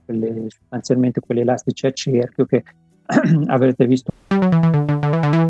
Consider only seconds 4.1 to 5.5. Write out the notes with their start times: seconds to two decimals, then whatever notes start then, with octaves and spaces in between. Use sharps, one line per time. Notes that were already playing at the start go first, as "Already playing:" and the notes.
4.31 G3
4.42 F#3
4.52 E3
4.63 E3
4.74 D3
4.89 D3
5.03 D3
5.13 E3
5.23 D3
5.33 E3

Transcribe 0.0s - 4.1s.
quelle, sostanzialmente quegli elastici a cerchio che avrete visto